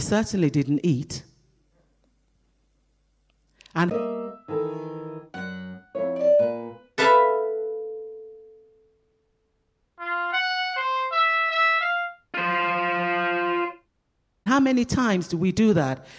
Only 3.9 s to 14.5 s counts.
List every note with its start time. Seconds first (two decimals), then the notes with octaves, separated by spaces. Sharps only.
3.91 G3 A#3 D#5 E5
4.48 D#3 E3 A4
5.34 F#2 F#5
5.95 F2 E4 C#5
6.16 D5 A5
6.39 A#2 B4
6.98 A4 B4 E5 F5 A5
10.00 F4
10.33 F#5
10.76 C5
11.12 E5
11.51 E5
11.81 F5
12.34 F4 C5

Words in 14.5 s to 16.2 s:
how many times do we do that